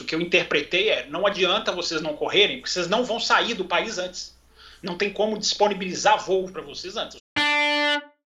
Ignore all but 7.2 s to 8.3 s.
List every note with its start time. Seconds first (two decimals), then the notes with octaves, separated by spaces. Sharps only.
7.38 D4